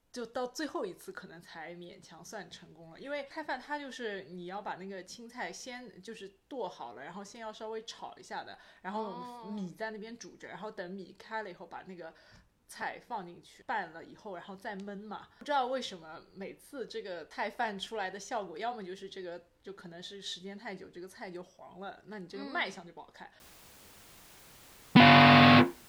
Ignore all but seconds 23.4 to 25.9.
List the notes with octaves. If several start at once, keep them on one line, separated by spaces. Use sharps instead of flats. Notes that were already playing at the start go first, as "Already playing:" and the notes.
B3 F4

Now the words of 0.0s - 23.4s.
就到最后一次可能才勉强算成功了。因为菜饭它就是你要把那个青菜先就是剁好了，然后先要稍微炒一下的，然后哦米在那边煮着，然后等米开了以后把那个。菜放进去拌了以后，然后再焖嘛。不知道为什么每次这个菜饭出来的效果，要么就是这个就可能是时间太久，这个菜就黄了，那你这个嗯卖相就不好看；